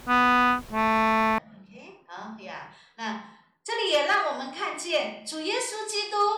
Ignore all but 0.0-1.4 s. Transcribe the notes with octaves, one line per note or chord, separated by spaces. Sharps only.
B3
A3